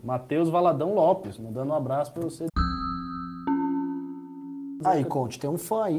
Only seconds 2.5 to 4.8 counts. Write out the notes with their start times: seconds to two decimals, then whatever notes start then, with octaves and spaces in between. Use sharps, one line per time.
2.56 F3 C4 D#6 E6
3.47 C#4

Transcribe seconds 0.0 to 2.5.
Matheus Valadão Lopes, mandando um abraço pra você.